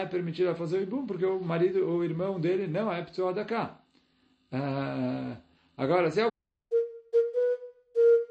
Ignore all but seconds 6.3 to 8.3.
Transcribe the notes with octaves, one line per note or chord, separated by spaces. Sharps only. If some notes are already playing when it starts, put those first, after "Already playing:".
A#4
A#4
B4
A#4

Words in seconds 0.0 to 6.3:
permitida fazer o Ibum, porque o marido, o irmão dele não é Psuá Daka. Uh, agora, se ao